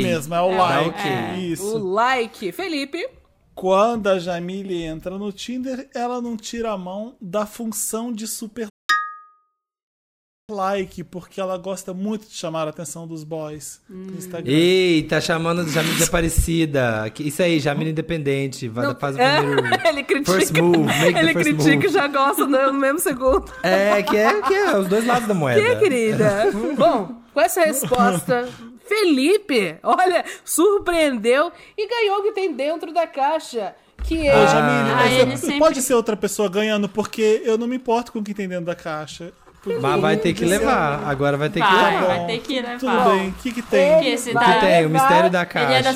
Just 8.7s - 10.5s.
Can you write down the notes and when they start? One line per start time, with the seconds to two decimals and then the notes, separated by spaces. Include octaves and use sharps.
8.89 D#6 G#6 A#6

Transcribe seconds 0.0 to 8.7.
mesmo, é o Dá like. O Isso. like. Felipe. Quando a Jamile entra no Tinder, ela não tira a mão da função de super